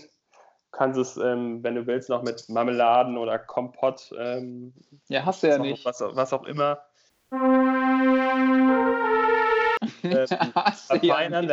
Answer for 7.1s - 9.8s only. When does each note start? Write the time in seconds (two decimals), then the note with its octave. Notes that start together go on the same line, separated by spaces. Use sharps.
7.32 C4
8.68 A#4
9.02 A4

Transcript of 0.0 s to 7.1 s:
Du kannst es, ähm, wenn du willst, noch mit Marmeladen oder Kompott, ähm, ja, hast du ja was, nicht. Was, was auch immer,